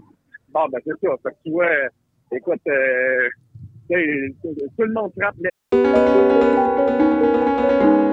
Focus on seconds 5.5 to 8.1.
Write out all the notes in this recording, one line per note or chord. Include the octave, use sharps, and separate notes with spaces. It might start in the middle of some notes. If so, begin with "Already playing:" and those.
B3 G4
C#4
B3 D#5
C#4
B3 G4
C#4
A#4
B3
C#4 G5
B3
C#4 C#5
B3
C#4 D#4
B3
C#4 A#4
B3
C#4 G#5
B3
C#5
C#4
G#3 B3 D#4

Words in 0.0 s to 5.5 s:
Bon, ben c'est ça. Fait que tu vois, écoute, euh, tout le monde frappe.